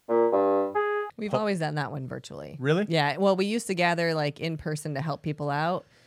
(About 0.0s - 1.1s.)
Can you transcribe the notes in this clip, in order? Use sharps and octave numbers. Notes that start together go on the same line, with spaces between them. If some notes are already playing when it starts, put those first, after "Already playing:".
A#2
G2
G#4